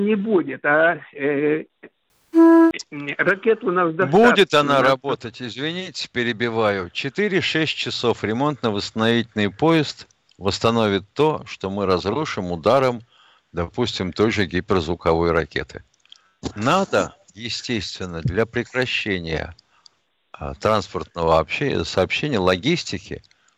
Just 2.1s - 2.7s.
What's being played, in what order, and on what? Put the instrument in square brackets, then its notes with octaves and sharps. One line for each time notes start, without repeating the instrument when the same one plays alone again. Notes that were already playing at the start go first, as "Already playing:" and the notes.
[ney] E4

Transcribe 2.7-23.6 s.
ракет у нас достаточно. Будет она работать, извините, перебиваю. 4-6 часов ремонтно-восстановительный поезд восстановит то, что мы разрушим ударом, допустим, той же гиперзвуковой ракеты. Надо, естественно, для прекращения а, транспортного общения, сообщения, логистики,